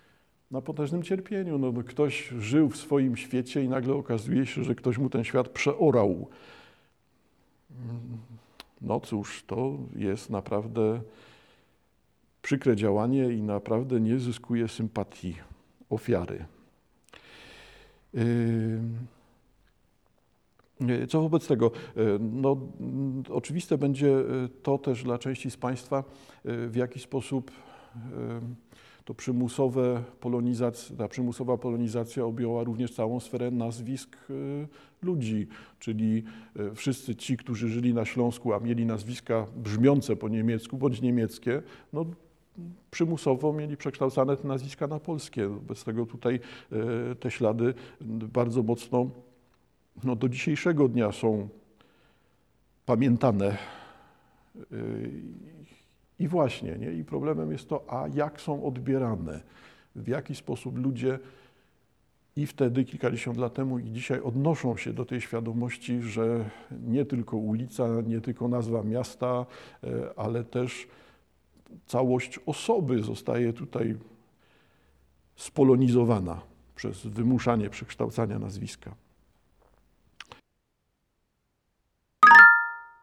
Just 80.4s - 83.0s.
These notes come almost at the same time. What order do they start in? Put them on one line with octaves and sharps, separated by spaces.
D#6 G#6 A#5 A6 F6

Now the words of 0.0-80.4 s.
na potężnym cierpieniu. No, no, ktoś żył w swoim świecie i nagle okazuje się, że ktoś mu ten świat przeorał. No cóż, to jest naprawdę przykre działanie i naprawdę nie zyskuje sympatii ofiary. Yy, co wobec tego? Yy, no, oczywiste będzie to też dla części z Państwa, yy, w jaki sposób to przymusowe polonizacja, ta przymusowa polonizacja objęła również całą sferę nazwisk y, ludzi, czyli y, wszyscy ci, którzy żyli na Śląsku, a mieli nazwiska brzmiące po niemiecku bądź niemieckie, no przymusowo mieli przekształcane te nazwiska na polskie. Bez tego tutaj e, te ślady bardzo mocno no, do dzisiejszego dnia są pamiętane. I właśnie, nie? i problemem jest to, a jak są odbierane, w jaki sposób ludzie i wtedy, kilkadziesiąt lat temu i dzisiaj odnoszą się do tej świadomości, że nie tylko ulica, nie tylko nazwa miasta, e, ale też całość osoby zostaje tutaj spolonizowana przez wymuszanie przekształcania nazwiska.